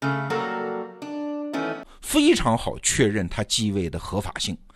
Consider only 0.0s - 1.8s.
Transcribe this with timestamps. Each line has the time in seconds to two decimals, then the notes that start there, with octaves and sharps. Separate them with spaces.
0.02 C#3 A3
0.30 F#3 G3 A#3 F#4 A4
1.02 D4
1.53 D#3 E3 A3 B3 C#4